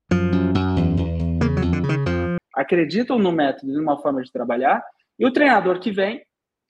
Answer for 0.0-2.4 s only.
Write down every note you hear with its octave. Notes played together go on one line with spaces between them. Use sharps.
F#2 F3
F#2
F#2
E2
E2
E2
C#3 A#3
F#3
F2
D3
C#3
D#3
F2 F3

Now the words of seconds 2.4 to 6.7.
acreditam no método e numa forma de trabalhar, e o treinador que vem